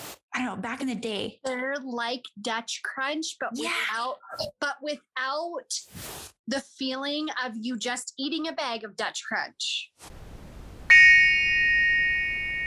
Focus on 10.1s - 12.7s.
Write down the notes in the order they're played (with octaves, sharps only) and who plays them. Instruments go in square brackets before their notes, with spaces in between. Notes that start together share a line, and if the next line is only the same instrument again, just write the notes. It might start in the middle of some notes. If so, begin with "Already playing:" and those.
[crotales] A#6 C#7 D#7 F7